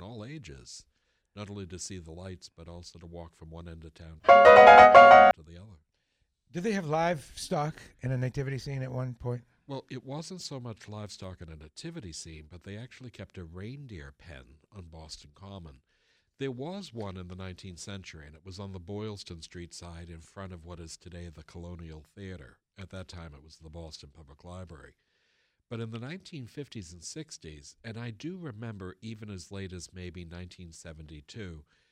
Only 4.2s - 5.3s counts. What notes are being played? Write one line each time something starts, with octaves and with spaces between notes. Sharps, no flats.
C#5 F5
B4 D#5
D#5 F#5
F5 G#5
D#5 F#5
C#5 F5
D#5 F#5